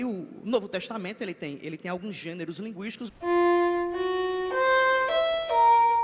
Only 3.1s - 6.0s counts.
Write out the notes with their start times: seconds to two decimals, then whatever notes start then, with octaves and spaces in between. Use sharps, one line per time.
3.23 F4
3.93 F#4
4.52 C5
5.11 E5
5.51 A#4